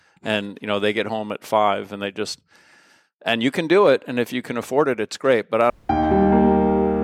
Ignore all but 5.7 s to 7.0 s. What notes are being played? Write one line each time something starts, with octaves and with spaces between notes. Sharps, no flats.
D#2 G5
G3
A#3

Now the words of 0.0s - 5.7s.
and you know they get home at five, and they just and you can do it and if you can afford it it's great but i